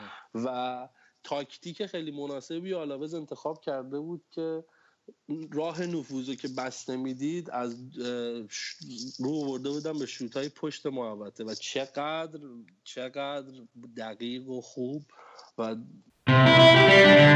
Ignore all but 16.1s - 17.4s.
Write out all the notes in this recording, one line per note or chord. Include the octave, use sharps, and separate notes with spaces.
C3
E4
E4
G4
G3
D4
D3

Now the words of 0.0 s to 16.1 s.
و تاکتیک خیلی مناسبی آلاوز انتخاب کرده بود که راه نفوذو که بسته می‌دید از رو ورده بودن به شوت های پشت محوطه و چقدر چقدر دقیق و خوب و